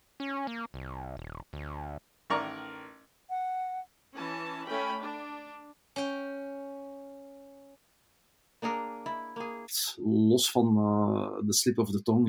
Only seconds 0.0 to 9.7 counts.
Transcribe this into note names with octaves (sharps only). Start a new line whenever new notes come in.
C#4
A#3
C2
D#1
D2
A1 D#3 A#4 D5 A#5 C#6
F#5
E3 C#4 A5
A3 C#4 G5 B5
D4
C#4 G5
A#3 D4 G#4 A#4
E4
A#3 G#4